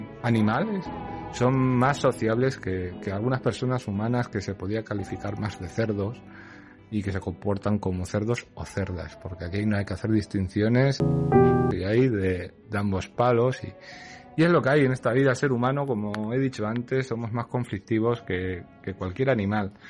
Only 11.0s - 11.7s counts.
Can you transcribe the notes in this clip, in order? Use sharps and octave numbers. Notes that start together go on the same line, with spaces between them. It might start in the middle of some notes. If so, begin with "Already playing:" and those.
Already playing: E2 C#3 E3 G#4
E2 B2 G4